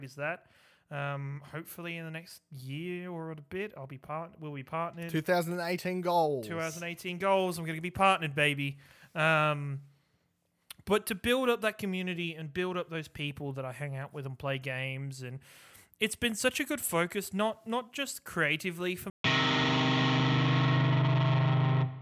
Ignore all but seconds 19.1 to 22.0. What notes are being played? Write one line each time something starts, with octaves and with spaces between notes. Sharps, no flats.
C3 D#3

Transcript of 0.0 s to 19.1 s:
is that? Um, hopefully in the next year or a bit, I'll be part. We'll be partnered. 2018 goals. 2018 goals. I'm going to be partnered, baby. Um, but to build up that community and build up those people that I hang out with and play games, and it's been such a good focus. Not not just creatively for